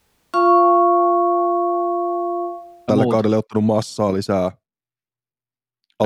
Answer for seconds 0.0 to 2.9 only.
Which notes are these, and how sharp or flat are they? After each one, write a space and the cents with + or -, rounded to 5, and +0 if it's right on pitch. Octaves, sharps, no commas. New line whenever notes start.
F4 +0 F5 -20 C#6 +0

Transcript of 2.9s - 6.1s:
tälle muuta. kaudelle ottanut massaa lisää. Ja